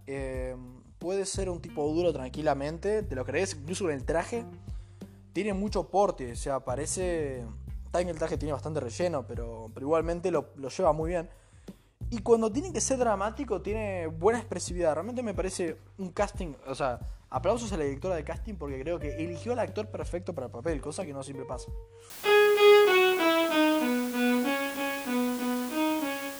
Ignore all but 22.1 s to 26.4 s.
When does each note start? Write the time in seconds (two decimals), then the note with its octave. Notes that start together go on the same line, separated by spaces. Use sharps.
22.24 G#4
22.56 G#4
22.87 F#4
23.19 E4
23.50 D#4
23.81 B3
24.13 B3
24.44 C#4
24.75 C#4
25.06 B3
25.38 B3
25.70 D#4
26.01 C#4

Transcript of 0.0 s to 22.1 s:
Eh, puede ser un tipo duro tranquilamente, te lo crees, incluso en el traje. Tiene mucho porte, o sea, parece Está el traje tiene bastante relleno, pero, pero igualmente lo, lleva muy bien. Y cuando tiene que ser dramático, tiene buena expresividad. Realmente me parece un casting. O sea, aplausos a la directora de casting porque creo que eligió al actor perfecto para el papel, cosa que no siempre pasa.